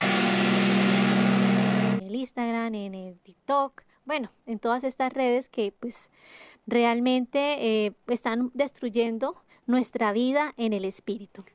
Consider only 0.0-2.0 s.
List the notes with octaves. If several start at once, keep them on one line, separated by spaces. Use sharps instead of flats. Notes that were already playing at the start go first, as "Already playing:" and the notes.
C3 G3 G#3 A#3 F4 F#4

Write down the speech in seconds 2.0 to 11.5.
el Instagram, en el TikTok, bueno, en todas estas redes que pues realmente eh, están destruyendo nuestra vida en el Espíritu.